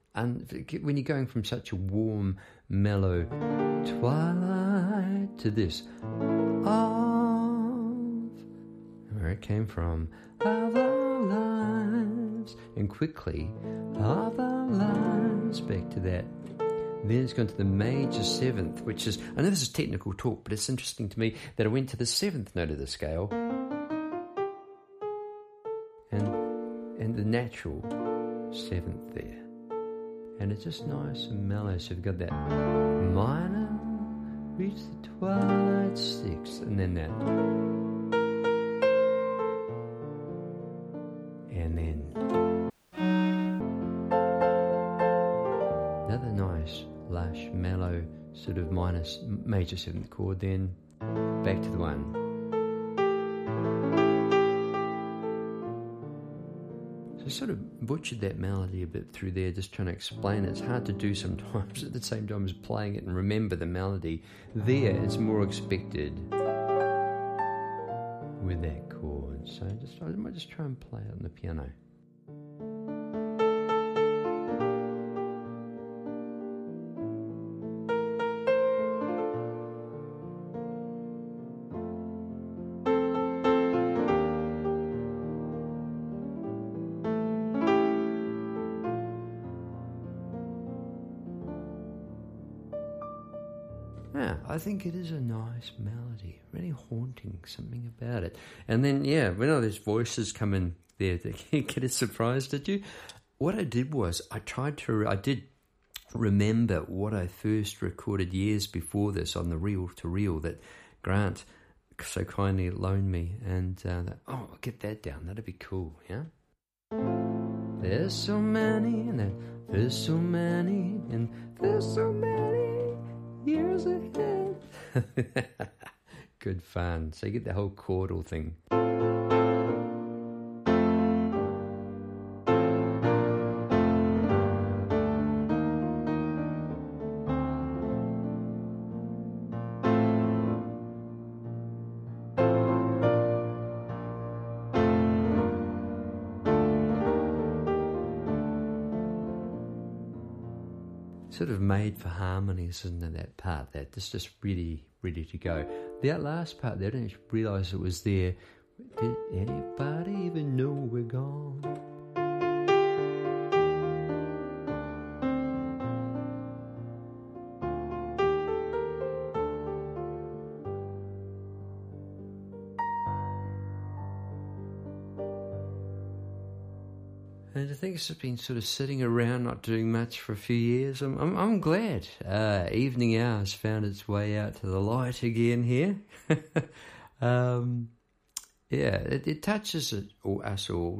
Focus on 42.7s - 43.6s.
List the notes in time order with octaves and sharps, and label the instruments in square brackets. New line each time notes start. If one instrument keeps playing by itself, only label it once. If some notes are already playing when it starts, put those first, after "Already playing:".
[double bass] F#3 [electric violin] D#4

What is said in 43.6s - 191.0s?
Sort of minus major seventh chord, then back to the one. So sort of butchered that melody a bit through there, just trying to explain it. It's hard to do sometimes at the same time as playing it and remember the melody. There, it's more expected with that chord. So just I might just try and play it on the piano. I think it is a nice melody, really haunting, something about it. And then, yeah, when all those voices come in there, they get a surprise, did you? What I did was I tried to, I did remember what I first recorded years before this on the reel to reel that Grant so kindly loaned me. And, uh, that, oh, I'll get that down. That'd be cool, yeah? There's so many, and there's so many, and there's so many years ahead. Good fun. So you get the whole chordal thing. Sort of made for harmonies, isn't it, that part? That just just really ready to go. That last part, they didn't realise it was there. Did anybody even know we're gone? It's just been sort of sitting around, not doing much for a few years. I'm, I'm, I'm glad. Uh, evening hours found its way out to the light again here. um, yeah, it, it touches it, us all,